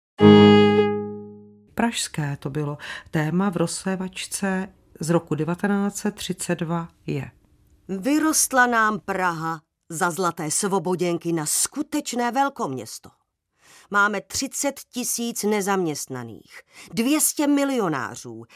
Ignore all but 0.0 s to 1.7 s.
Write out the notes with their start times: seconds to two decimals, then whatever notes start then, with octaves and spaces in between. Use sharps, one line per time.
0.20 G#2 D#3 G#4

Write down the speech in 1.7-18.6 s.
pražské, to bylo téma v rozsévačce z roku 1932 je. Vyrostla nám Praha za zlaté svoboděnky na skutečné velkoměsto máme 30 tisíc nezaměstnaných, 200 milionářů